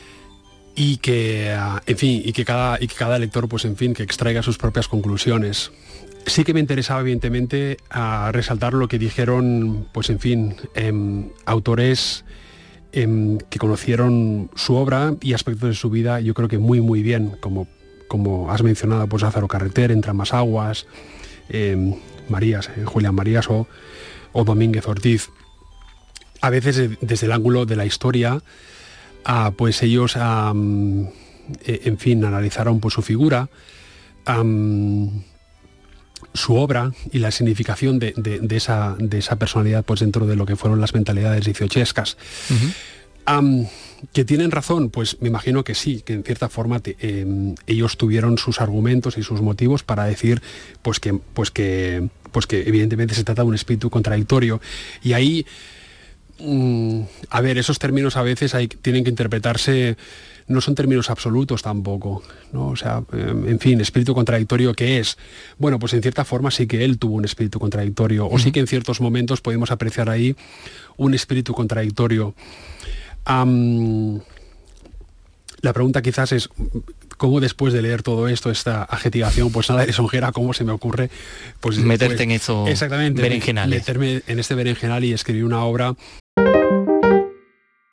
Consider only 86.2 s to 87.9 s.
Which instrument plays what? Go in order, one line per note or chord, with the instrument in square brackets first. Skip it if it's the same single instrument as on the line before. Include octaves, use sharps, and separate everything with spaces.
[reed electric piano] G3 [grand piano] A#4
[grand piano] C5
[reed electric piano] D#4 G4 [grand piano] D#5
[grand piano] C5
[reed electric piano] G3
D#4 G4
[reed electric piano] G3 [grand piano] A#4
[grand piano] G4